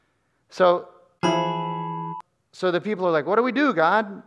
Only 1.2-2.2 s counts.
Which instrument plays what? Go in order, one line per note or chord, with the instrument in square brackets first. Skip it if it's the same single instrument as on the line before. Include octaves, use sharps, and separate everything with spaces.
[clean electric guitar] E3 G#4 [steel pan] F3 E4 [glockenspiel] A5 B5